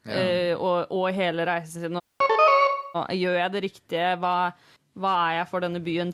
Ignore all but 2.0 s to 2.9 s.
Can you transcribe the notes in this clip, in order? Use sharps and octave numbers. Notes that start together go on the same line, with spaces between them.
C#5
A4
D#5
C#5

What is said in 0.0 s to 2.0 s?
Ja. uh, og, og hele reisen sin.